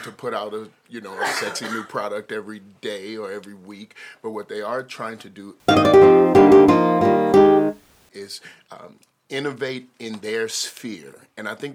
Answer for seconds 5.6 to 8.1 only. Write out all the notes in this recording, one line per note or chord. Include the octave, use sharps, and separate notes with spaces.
D#3 A#3 D#4 F5
D#5
D5
G4
F3 C4 D#4
D3 G3 A#3 D#4 G4
G4
F3 A#3 D#4 F4
D#3 G3 A#3
D#3 G#3 D#4 G4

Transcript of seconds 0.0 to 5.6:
to put out a, you know, a sexy new product every day or every week, but what they are trying to do